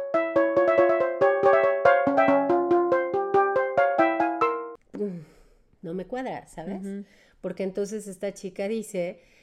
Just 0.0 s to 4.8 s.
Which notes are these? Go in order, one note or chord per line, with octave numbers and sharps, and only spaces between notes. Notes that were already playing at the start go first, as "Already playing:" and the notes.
Already playing: C#5
E4 E5
E4 C#5
F4 C#5
E5
F4 C#5
E5
C5
G4 C#5
G4 C#5
E5
C#5
C5 C#5 F5
C#4
E5 G5
C#4
F4
F4
C5
G4
G4
C5
C#5 F5
E4 E5 G5
E4 F5 G#5
A#4 C6 E6